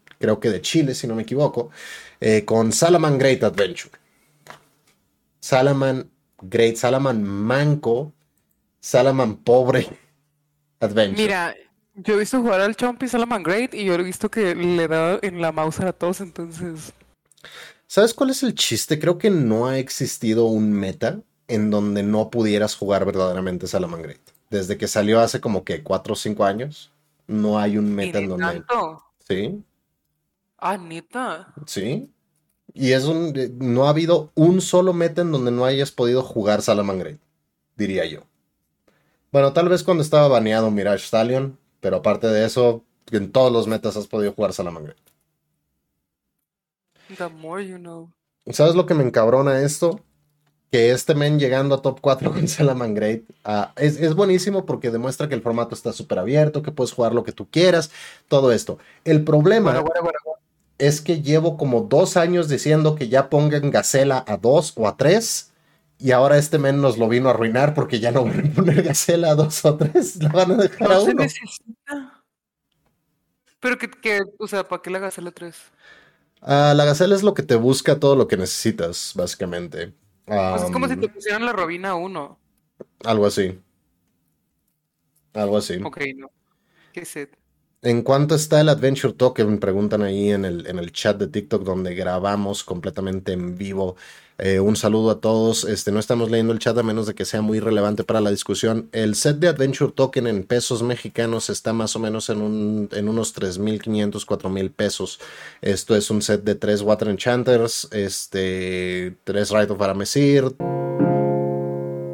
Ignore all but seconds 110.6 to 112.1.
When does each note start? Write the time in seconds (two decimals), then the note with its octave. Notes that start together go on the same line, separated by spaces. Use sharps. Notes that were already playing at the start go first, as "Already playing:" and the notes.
Already playing: C#3 F3 A#3
110.99 C#3 F3 G#3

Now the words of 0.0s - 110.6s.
creo que de Chile, si no me equivoco, con Salaman Great Adventure. Salaman Great, Salaman Manco, Salaman Pobre Adventure. Mira, yo he visto jugar al Chompy Salaman Great y yo he visto que le da en la mouse a todos, entonces. ¿Sabes cuál es el chiste? Creo que no ha existido un meta en donde no pudieras jugar verdaderamente Salamangreat. Desde que salió hace como que 4 o 5 años, no hay un meta en donde. Sí. Ah, neta. Sí. Y es un. No ha habido un solo meta en donde no hayas podido jugar Salamangreat, diría yo. Bueno, tal vez cuando estaba baneado Mirage Stallion, pero aparte de eso, en todos los metas has podido jugar Salamangreat. The more you know. ¿Sabes lo que me encabrona esto? Que este men llegando a top 4 con Salaman Great ah, es, buenísimo porque demuestra que el formato está súper abierto, que puedes jugar lo que tú quieras, todo esto. El problema es que llevo como dos años diciendo que ya pongan Gacela a 2 o a 3 y ahora este men nos lo vino a arruinar porque ya no van a poner Gacela a 2 o a 3, lo van a dejar a 1. Pero que, o sea, ¿para qué la Gacela 3? Ah, la Gacela es lo que te busca todo lo que necesitas, básicamente. Pues es como si te pusieran la Robina 1. Algo así. Algo así. Ok, no. ¿Qué sed? ¿En cuánto está el Adventure Token? Preguntan ahí en el, en el chat de TikTok donde grabamos completamente en vivo eh, un saludo a todos. Este, no estamos leyendo el chat a menos de que sea muy relevante para la discusión. El set de Adventure Token en pesos mexicanos está más o menos en, un, en unos 3.500, 4.000 pesos. Esto es un set de 3 Water Enchanters, este, 3 Rite of Aramesir,